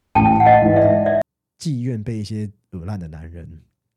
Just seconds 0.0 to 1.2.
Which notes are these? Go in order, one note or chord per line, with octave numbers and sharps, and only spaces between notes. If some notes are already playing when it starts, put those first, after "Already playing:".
A1 G5 A5
F#5
D#5 F5
G#2 E3
D5 E5
D5 E5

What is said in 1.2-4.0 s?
妓院被一些恶烂的男人